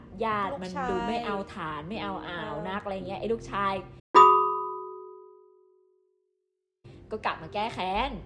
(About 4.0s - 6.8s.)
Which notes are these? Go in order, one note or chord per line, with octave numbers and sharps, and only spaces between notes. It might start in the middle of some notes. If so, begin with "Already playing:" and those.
F#4 G#4 B5 D#6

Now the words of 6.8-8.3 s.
ก็กลับมาแก้แค้น